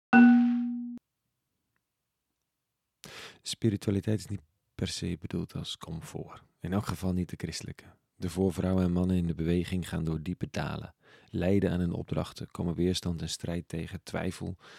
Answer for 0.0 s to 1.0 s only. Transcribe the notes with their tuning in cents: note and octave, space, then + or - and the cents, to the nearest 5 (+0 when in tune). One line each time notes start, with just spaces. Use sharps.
B3 -45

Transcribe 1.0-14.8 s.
Spiritualiteit is niet per se bedoeld als comfort. In elk geval niet de christelijke. De voorvrouwen en mannen in de beweging gaan door diepe dalen, lijden aan hun opdrachten, komen weerstand en strijd tegen, twijfel,